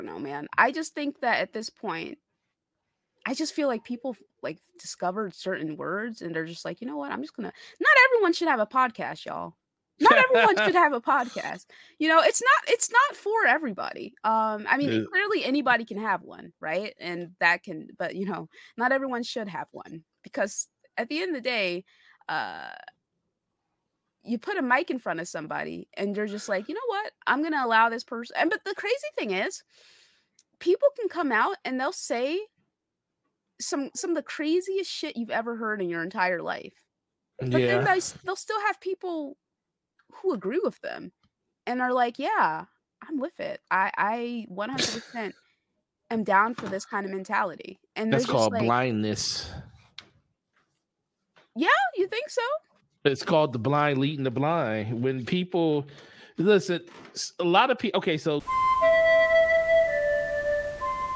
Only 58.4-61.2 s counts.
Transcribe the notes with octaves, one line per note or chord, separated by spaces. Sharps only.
C6
E5
D5
C6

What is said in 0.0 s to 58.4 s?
know man i just think that at this point i just feel like people like discovered certain words and they're just like you know what? I'm just gonna not everyone should have a podcast y'all. Not everyone should have a podcast. You know it's not it's not for everybody. Um i mean Yeah. clearly anybody can have one right? And that can but you know not everyone should have one because at the end of the day uh you put a mic in front of somebody and they're just like you know what? I'm gonna allow this person and but the crazy thing is people can come out and they'll say some some of the craziest shit you've ever heard in your entire life but then Yeah. they, s- they'll still have people who agree with them and are like, yeah, I'm with it. I, I 100% am down for this kind of mentality. And That's called like, blindness. yeah, you think so? It's called the blind leading the blind. When people listen, a lot of people. Okay, so